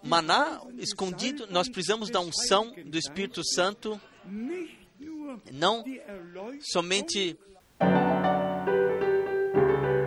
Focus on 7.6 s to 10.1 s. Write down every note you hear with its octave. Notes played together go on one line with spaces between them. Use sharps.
F#2 D3 F#3 B3 D4 E5 G5
F#5 A5
E5 G5
D5 F#5
G4 B4
A4
G4
G4
C#2 C#3 G3 G4
A4
G4 B4